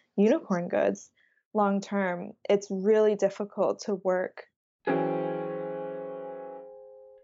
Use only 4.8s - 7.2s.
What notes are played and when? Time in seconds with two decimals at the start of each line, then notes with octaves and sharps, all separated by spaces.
4.87 E3 F#3 C#4 G#4 C5 G5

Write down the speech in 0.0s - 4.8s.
unicorn goods long term. It's really difficult to work